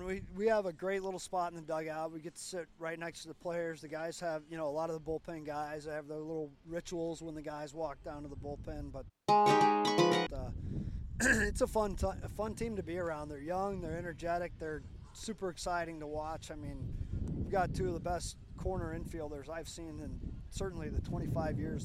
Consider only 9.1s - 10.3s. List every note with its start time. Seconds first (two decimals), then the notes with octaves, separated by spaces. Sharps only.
9.28 G#3
9.46 D#4 G4 G#4 C#5
9.61 G#3
9.85 B5 C#6
9.98 F3 B4 B5
10.12 A#4 B4 F#5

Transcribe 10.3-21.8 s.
Uh, it's a fun t- a fun team to be around. They're young, they're energetic, they're super exciting to watch. I mean, we've got two of the best corner infielders I've seen in certainly the 25 years